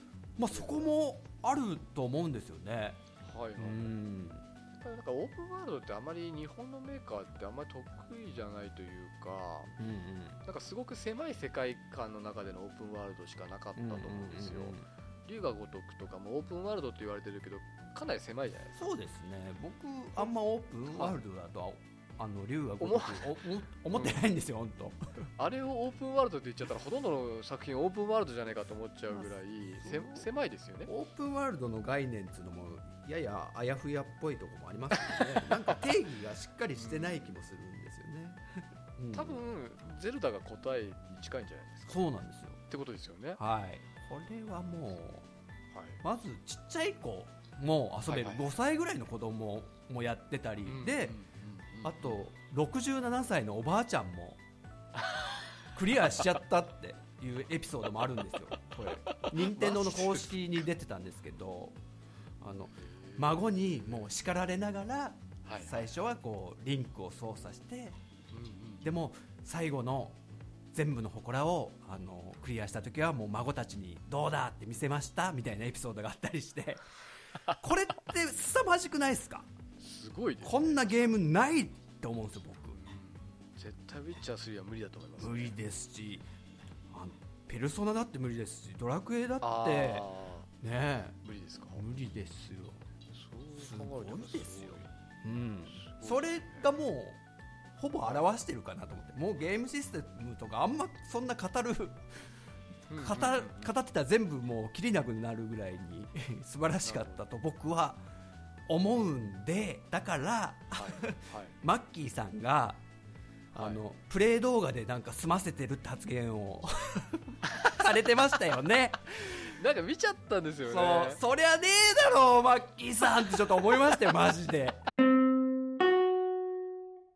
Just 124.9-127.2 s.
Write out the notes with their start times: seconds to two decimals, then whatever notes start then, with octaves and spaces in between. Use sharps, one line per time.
124.99 C4
125.80 F#4